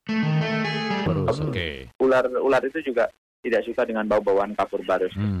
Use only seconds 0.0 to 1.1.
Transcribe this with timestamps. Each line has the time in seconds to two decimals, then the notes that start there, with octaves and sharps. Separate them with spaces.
0.09 A3
0.23 D#3
0.41 A3
0.65 G#4
0.90 G3